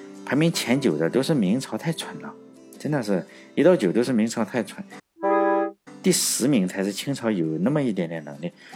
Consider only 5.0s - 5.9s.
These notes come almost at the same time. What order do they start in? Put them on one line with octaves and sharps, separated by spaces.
E4 G3 G#4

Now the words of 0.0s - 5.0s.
排名前九的都是明朝太蠢了，真的是一到九都是明朝太蠢，